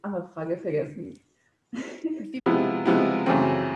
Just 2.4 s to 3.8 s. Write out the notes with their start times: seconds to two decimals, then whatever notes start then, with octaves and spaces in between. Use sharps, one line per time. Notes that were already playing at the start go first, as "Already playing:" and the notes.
2.46 C3 F3 G#3 B3 E4
2.86 C3 F3 G#3 B3 E4
3.26 F#2 C#3 E3 A3 C4